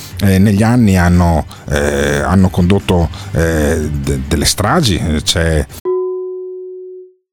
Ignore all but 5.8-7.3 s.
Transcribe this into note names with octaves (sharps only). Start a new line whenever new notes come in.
F#4